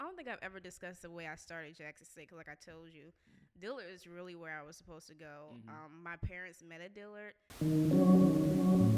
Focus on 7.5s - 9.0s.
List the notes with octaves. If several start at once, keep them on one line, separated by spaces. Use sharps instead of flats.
D#3
F#3 C#4
D#3
F#3 C#4
A2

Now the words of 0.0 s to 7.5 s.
I don't think I've ever discussed the way I started Jackson State. 'cause like I told you, Dillard is really where I was supposed to go. Mhm. Um, my parents met at Dillard.